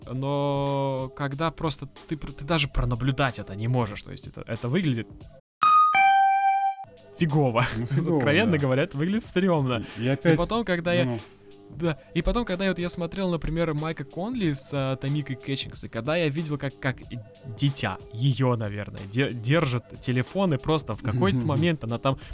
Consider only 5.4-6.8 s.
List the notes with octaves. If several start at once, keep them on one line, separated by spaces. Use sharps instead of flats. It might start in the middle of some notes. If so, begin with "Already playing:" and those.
D#6
G5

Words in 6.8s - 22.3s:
фигово. Ну, фигово Откровенно да. говоря, это выглядит стрёмно. И, опять... и потом, когда ну, я. Да, и потом, когда вот я смотрел, например, Майка Конли с uh, Томикой Кэтчингс, и когда я видел, как, как дитя, ее, наверное, де- держит телефон, и просто в какой-то момент она там